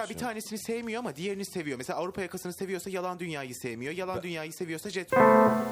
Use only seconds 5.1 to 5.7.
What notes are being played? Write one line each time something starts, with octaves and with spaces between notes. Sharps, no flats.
A3 B3 C5